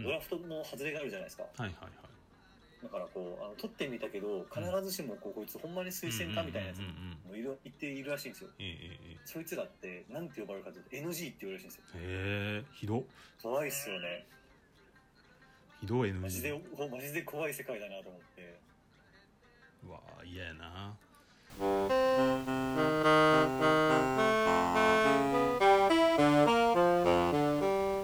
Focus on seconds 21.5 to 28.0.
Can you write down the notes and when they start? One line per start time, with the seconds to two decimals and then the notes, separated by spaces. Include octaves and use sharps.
21.60 G2
21.89 C4
22.17 C3
22.46 C3
22.75 D#3
23.03 D#3
23.32 C3
23.61 D#3
23.89 C3
24.17 A3
24.46 F2
24.75 A3
25.04 C#3
25.32 B3
25.61 G3
25.89 E4
26.18 D3
26.46 A#3
26.75 F3
27.04 F2
27.32 D3
27.61 G3